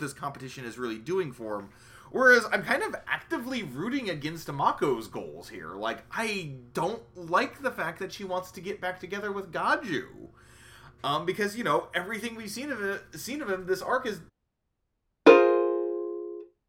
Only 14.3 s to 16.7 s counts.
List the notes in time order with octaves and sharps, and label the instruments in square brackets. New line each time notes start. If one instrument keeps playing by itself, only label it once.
[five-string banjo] F4 G#4 A#4 C5